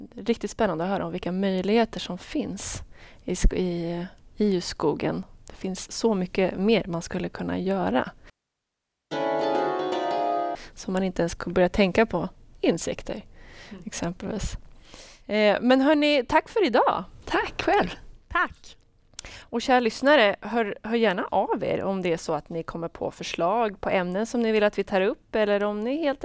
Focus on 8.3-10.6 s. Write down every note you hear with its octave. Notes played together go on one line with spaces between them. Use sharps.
C#4 D4 E4 A4
C#4 G#4 A5
F#4 C5
D#4
D#4 F4 D5 E5
G#4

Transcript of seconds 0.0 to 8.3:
riktigt spännande att höra om vilka möjligheter som finns i, i, i skogen. Det finns så mycket mer man skulle kunna göra